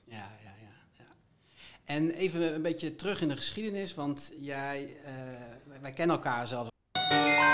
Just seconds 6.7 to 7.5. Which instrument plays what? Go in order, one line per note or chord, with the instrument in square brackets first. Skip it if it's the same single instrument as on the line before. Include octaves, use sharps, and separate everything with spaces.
[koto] F#5
D3 A#4 F#5
[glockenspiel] C7 D#7
A#5 C6 G6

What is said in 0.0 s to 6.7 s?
Ja, ja, ja. En even een beetje terug in de geschiedenis, want jij, uh, wij kennen elkaar zelfs